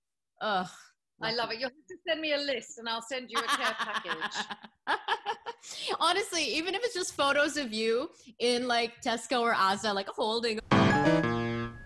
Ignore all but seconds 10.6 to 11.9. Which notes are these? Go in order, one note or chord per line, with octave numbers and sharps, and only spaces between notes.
G1 A2 C3 G3
D3 G#5 G#6
E3 D#4 D5
A#2